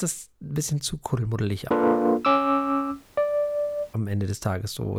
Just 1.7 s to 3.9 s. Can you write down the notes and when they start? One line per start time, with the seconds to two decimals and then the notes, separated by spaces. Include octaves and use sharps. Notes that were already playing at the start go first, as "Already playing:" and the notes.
1.71 A#3 D4 F4 A4 B4
2.25 C#4 D6 E6
3.17 D5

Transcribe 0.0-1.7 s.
das ein bisschen zu kuddelmuddelig